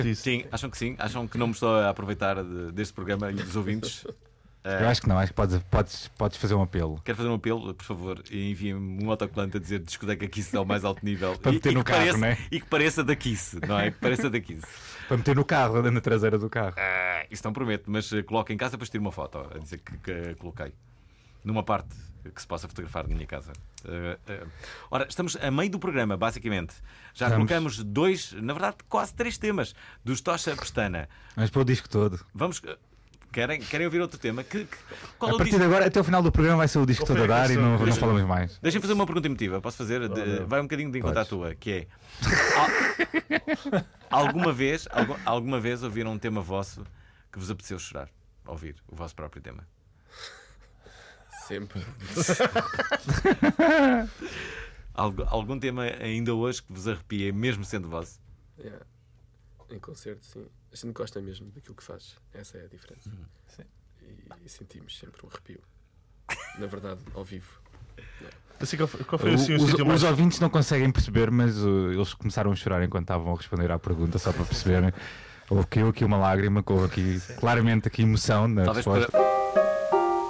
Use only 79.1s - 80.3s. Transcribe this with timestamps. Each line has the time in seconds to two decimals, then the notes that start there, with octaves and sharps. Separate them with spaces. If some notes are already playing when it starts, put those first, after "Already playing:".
79.14 G4 C5 D#5
79.56 C#5 D#5
79.92 F4 G4 A#5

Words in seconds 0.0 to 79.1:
disso? Sim, acham que sim? Acham que não me estou a aproveitar de- deste programa e dos ouvintes? Eh, Eu acho que não, acho que podes, podes, podes fazer um apelo. Quero fazer um apelo, por favor, e enviem-me um autocolante a dizer discoteca Kiss ao mais alto nível. Para E- meter e, no que carro, pareça, não é? e que pareça da Kiss, não é? Que pareça da Kiss. Para meter no carro, na traseira do carro. Ah, isso não prometo, mas eh, coloco em casa para tirar uma foto a dizer que, que coloquei. Numa parte que se possa fotografar na minha casa. Eh, eh, ora, estamos a meio do programa, basicamente. Já Estamos. colocamos dois, na verdade, quase três temas dos Tocha Pestana. Mas para o disco todo. Vamos. Querem, querem ouvir outro tema? Que, que- qual é A o partir disco? de agora, até o final do programa, vai ser o disco todo a dar e não, não falamos mais. Deixem-me fazer uma pergunta emotiva. Posso fazer? De- vai um bocadinho de encontro à tua, que é. Al- alguma vez, algu- alguma vez ouviram um tema vosso que vos apeteceu chorar? Ouvir o vosso próprio tema? Sempre. Algu- algum tema ainda hoje que vos arrepia, mesmo sendo vosso? Yeah. Em concerto, sim. A gente gosta mesmo daquilo que faz. Essa é a diferença. Sim. E, e sentimos sempre um arrepio. Na verdade, ao vivo. Assim, qual foi, qual foi O- assim, o os, sítio mais. os ouvintes não conseguem perceber, mas uh, eles começaram a chorar enquanto estavam a responder à pergunta, só para perceberem. Houve caiu aqui uma lágrima, houve aqui claramente aqui emoção na Talvez resposta.